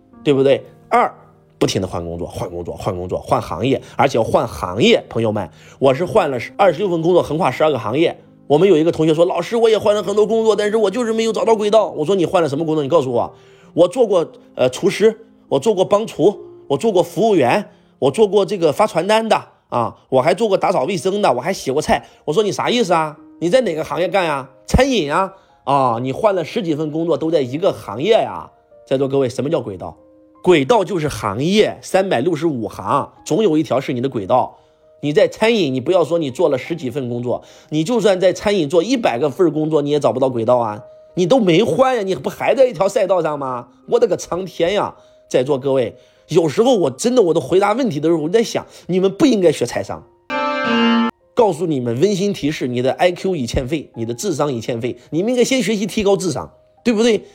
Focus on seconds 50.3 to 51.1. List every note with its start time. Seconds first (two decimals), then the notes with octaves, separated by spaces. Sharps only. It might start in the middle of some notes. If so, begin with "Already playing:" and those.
Already playing: C4 D4 A4 D5
50.65 A#3 F4 A4 D5 F5